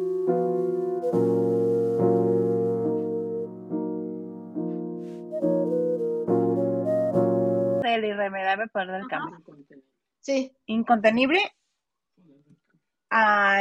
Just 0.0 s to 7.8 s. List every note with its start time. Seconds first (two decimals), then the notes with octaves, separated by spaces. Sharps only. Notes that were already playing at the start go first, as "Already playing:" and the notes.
Already playing: F3 F#4
0.27 F3 B3 F4
1.02 B4
1.12 A#2 F#3 C#4 F4 A#4
1.98 A#2 F#3 C#4 F4
2.84 F#3 A#3 D#4
3.70 F#3 A#3 D#4
4.55 F3 A#3 D#4
5.32 D#5
5.41 F3 A#3 D#4 C#5
5.66 A#4
5.70 B4
5.98 A#4
6.27 A#2 F#3 C#4 F4 A#4
6.56 C#5
6.85 D#5
7.13 A#2 F#3 C#4 F4 C#5